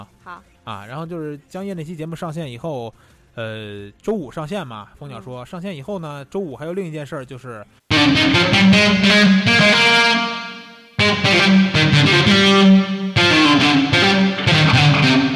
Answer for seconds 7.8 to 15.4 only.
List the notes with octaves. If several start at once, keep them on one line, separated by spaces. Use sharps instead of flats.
D#3
D3
D#3
F3
G3
G#3
G3
G#3
A#3
G#3
A#3
G#3
G3
F3
G3
D#3
D3
G3
F3
G#3
G3
F3
D#3
D3
C3
D3
F3
G3
F3
D#3
C3
D3
C3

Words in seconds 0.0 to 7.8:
好？好，啊，然后就是江夜那期节目上线以后，呃，周五上线嘛，蜂鸟说、上线以后呢，周五还有另一件事儿，就是